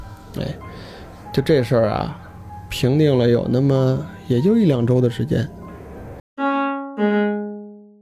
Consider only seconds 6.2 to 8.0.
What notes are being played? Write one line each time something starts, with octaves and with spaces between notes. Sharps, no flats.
C#4
G#3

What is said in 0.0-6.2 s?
哎，就这事儿啊，平定了有那么也就一两周的时间，